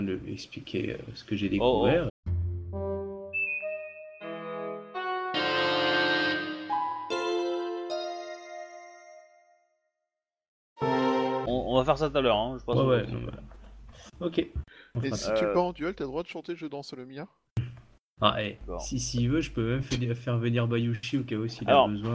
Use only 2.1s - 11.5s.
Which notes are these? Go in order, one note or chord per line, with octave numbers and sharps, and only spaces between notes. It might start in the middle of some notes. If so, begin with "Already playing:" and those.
F2 F4
G3
E7
D#7
D#5
E3 G#3
F#4
D3 F3 D#4 C5
G#5 B5
F4 A4 C5 B5
D#5 F5
C3 C4 A4 A#4